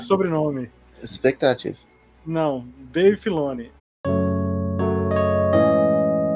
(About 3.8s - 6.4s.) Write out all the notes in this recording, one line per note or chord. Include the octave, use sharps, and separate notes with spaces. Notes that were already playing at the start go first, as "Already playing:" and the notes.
F#2 C#3 F#3 A3 C#5
F#2 C#3 F#3 A3 C#5
D#5
C#5
A2 E3 G#3 C#4 D#5